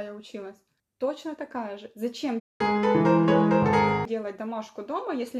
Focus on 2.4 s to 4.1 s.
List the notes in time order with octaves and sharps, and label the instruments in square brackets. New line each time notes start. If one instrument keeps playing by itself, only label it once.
[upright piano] G#3 [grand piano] G#4 A#4
[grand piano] A4 B4
[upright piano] E3
[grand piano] A#4 C5
[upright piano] G#3 [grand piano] B4 C#5
[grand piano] A#4 C5
[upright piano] G#1 [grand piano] A4
[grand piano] G#4 A#4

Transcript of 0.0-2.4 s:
я училась. Точно такая же. Зачем